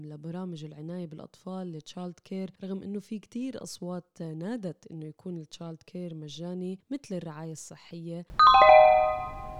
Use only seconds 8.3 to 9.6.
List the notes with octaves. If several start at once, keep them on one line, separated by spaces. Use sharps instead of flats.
D#6
C6
G5
D#5
F#5